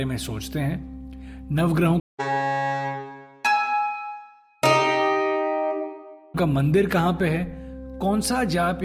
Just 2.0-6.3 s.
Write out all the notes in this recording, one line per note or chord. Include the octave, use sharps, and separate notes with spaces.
C#3
G#5 E6
D#4 G4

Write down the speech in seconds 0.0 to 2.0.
में सोचते हैं। नवग्रहों